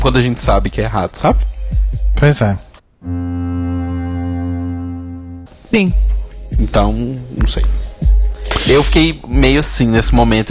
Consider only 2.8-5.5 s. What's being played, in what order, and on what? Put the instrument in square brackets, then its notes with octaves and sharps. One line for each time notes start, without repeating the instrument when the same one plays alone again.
[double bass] F2 C4